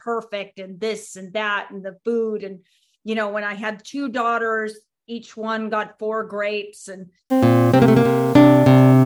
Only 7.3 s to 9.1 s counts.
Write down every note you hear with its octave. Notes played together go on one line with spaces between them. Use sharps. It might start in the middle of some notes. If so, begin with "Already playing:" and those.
Already playing: C4
A#2
C3 C4
A#3
A3
A#3
C3
C3 D4
C3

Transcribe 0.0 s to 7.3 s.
perfect and this and that and the food. And, you know, when I had two daughters, each one got four grapes and,